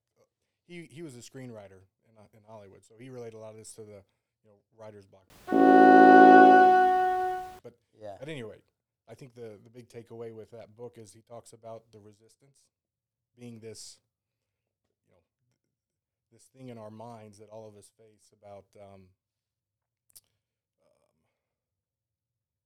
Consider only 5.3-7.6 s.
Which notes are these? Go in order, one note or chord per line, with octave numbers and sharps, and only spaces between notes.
A1 F#4